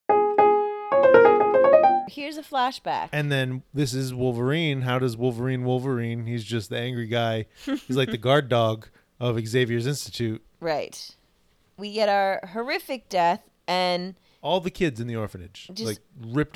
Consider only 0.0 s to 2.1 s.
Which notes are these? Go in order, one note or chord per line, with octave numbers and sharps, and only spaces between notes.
G#4
G#4
C#5
C5
A#4
G#4
G#4
C5
C#5
D#5
G5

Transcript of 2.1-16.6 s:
Here's a flashback. And then this is Wolverine. How does Wolverine Wolverine? He's just the angry guy. He's like the guard dog of Xavier's Institute. right. We get our horrific death, and All the kids in the orphanage, Just- like ripped